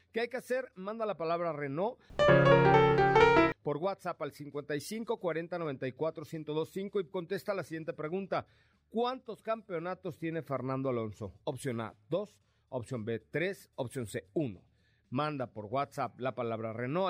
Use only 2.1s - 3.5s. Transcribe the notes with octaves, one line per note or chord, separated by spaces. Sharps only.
D5
C#3 F3 C#4 C#5
C#5
A#4
G4
A4
G4
A4
A#4
E4